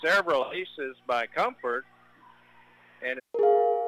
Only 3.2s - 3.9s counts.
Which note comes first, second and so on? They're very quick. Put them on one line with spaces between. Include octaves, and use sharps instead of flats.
A#4 G#4 F5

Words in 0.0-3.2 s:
several aces by Comfort. And